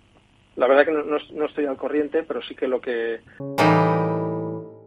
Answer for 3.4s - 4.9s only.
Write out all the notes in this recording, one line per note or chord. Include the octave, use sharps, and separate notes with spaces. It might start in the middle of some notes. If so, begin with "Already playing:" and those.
Already playing: C#3
A2 E3 G3 A#3 D#4